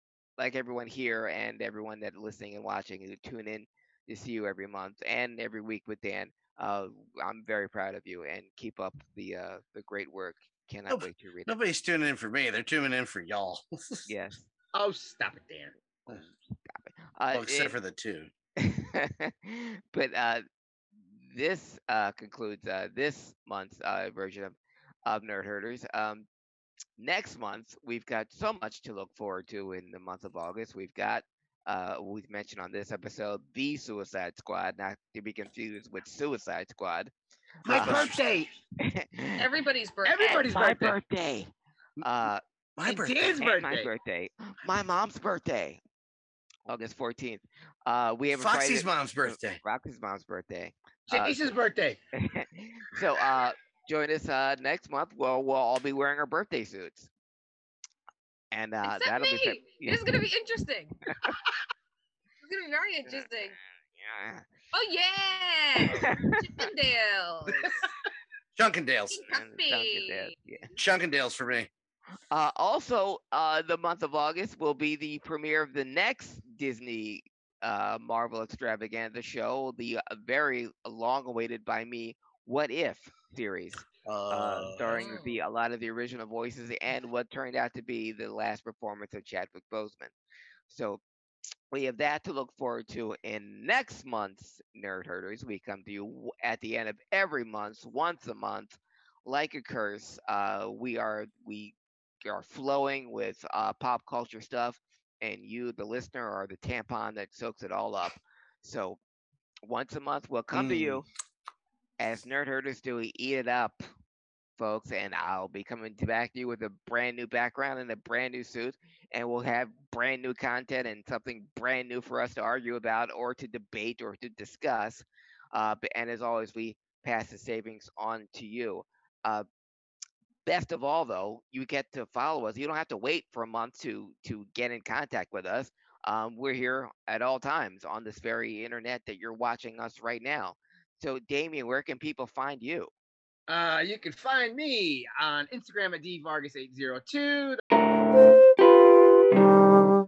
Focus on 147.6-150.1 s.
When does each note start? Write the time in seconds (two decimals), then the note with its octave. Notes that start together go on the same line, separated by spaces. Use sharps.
147.72 A2 D3 A#4
148.13 C5
148.59 F4 G4 B4
149.32 C3 D#3 G3